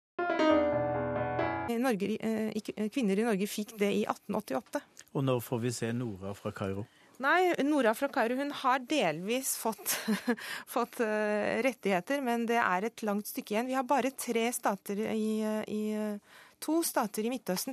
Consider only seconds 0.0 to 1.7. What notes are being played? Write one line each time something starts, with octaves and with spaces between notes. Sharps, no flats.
F4
E4
D#4
E2 D4
B2
E2
B2
F#2 E4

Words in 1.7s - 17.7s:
Norge, i, kvinner i Norge fikk det i 1888. Og når får vi se Nora fra Kairo? Nei, Nora fra Kairo hun har delvis fått, fått uh, rettigheter, men det er et langt stykke igjen. Vi har bare tre stater i, i To stater i Midtøsten,